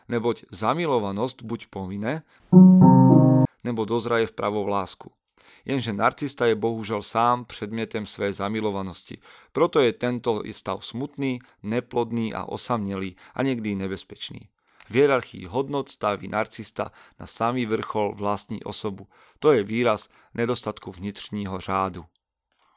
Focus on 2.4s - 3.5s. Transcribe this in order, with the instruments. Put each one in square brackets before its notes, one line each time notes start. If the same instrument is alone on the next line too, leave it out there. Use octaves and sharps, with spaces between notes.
[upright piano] F#3
C3
D#3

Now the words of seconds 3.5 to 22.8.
nebo dozraje v pravou lásku. Jenže narcista je bohužel sám predmetem svojej zamilovanosti. Proto je tento stav smutný, neplodný a osamnelý a niekdy nebezpečný. V hierarchii hodnot staví narcista na samý vrchol vlastní osobu. To je výraz nedostatku vnitřního řádu.